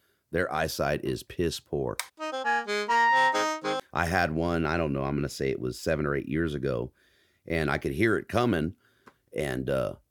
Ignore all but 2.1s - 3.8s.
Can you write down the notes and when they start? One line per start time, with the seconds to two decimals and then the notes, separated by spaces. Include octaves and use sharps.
2.20 D#4
2.32 C4
2.45 A#3 G#5
2.67 G#3
2.89 A#3 A#5
3.12 C4
3.34 G#3 C4 D#4
3.64 D#3 G#3 C4